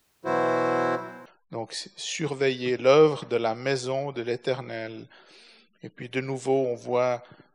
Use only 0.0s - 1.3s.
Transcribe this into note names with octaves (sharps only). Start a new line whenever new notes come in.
B2 E3 F#3 E4 F#4 C5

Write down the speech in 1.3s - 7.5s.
Donc, surveiller l'œuvre de la maison de l'Éternel. Et puis, de nouveau, on voit